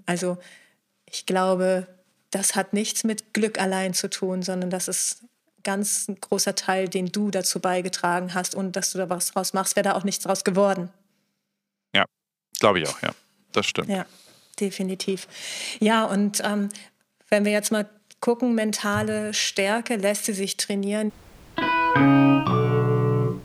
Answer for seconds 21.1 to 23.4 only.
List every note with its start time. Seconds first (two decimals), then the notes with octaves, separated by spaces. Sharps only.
21.58 E4 B4
21.96 C#3 D#4 D#6 G6
22.47 B1 D3 C#6 D6